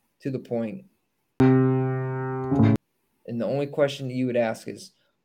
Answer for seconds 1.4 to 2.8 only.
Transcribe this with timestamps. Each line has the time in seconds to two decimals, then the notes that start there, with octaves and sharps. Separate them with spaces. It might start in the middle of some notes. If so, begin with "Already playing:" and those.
Already playing: C3
2.51 C#3
2.59 A2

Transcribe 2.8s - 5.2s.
And the only question you would ask is,